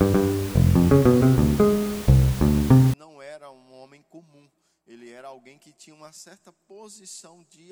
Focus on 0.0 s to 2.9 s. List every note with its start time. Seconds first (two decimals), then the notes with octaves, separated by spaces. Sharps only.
0.01 G2
0.14 G2
0.55 F1
0.75 F2
0.91 C#3
1.05 B2
1.22 C3
1.38 D2
1.60 G#3
2.08 C2
2.41 D2
2.70 C3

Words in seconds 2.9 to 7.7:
não era um homem comum, ele era alguém que tinha uma certa posição de